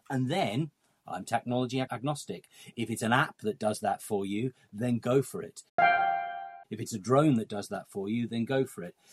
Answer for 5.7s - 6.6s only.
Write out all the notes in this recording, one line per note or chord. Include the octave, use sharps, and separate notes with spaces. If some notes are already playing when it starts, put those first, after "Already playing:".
F5 G5